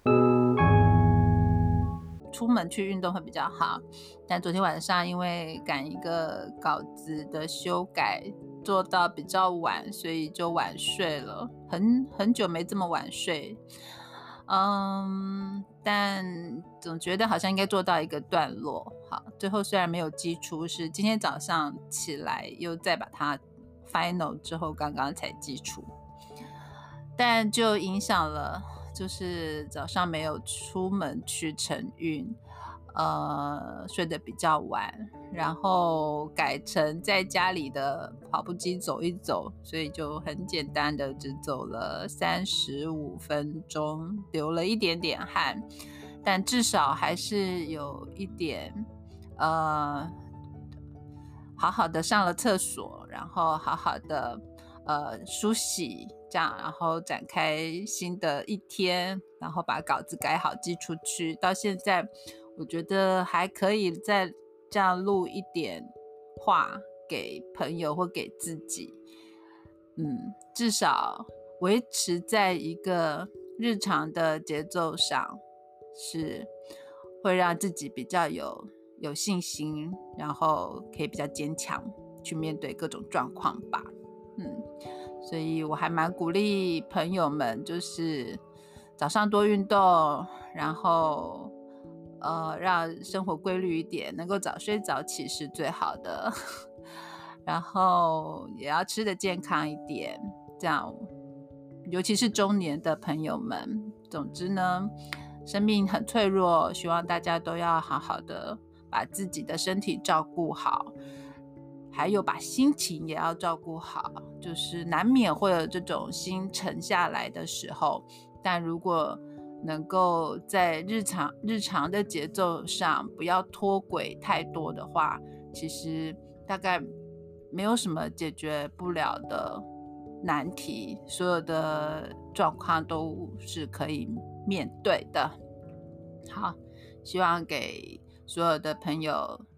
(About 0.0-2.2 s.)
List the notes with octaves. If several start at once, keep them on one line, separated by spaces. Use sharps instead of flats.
B2 G#4 E6
G#1 E2 G#5 C#6